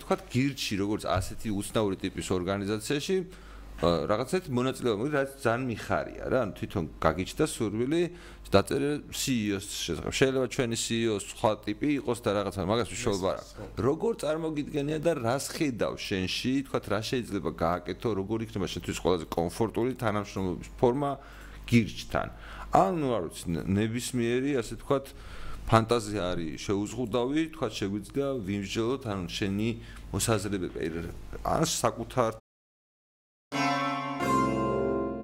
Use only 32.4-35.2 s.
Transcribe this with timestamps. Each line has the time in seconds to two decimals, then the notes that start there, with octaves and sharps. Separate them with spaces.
33.52 C#3 A3 C4
34.20 C2 A2 F4 C5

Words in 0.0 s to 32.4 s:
თქვა გირჩი როგორც ასეთი უცნაური ტიპის ორგანიზაციაში რაღაცეთ მონაწილეობა მოდი რაც ძალიან მიხარია რა. ანუ თვითონ გაგიჩნდა სურვილი დაწერე CEO-ს შესაძლოა შეიძლება ჩვენი CEO-ს სხვა ტიპი იყოს და რაღაცა მაგას ვიშოვება რა როგორ წარმოგიდგენია და რას ხედავ შენში? თქვა რა შეიძლება გააკეთო? როგორ იქნება შენთვის ყველაზე კომფორტული თანამშრომლობის ფორმა გირჩთან? ანუ არ ვიცი ნებისმიერი ასე თქვა ფანტაზია არის შეუზღუდავი, თქვა შეგვიძლია ვიმსჯელოთ ან შენი მოსაზრებები ან საკუთარ